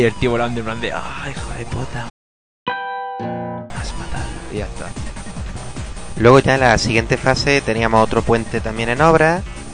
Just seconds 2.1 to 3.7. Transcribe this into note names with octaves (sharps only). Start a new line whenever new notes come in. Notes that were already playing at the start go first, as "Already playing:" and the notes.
B4 G5 G6
F2 A#2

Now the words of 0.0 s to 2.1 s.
Y el tío volando en plan de ¡Ay, hijo de puta,